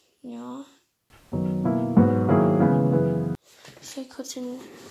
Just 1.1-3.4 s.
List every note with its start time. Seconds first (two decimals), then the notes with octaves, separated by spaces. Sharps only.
1.32 F#2 D#3 F#3 B3 D#4
1.64 B2 A#3 E4
1.96 G#2 F#3 B3 F#4
2.29 D#3 F#3 A#3 E4 G#4
2.60 C#3 E3 G#3 B3
2.92 F#2 E3 B3 E4 G#4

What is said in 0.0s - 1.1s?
Ja.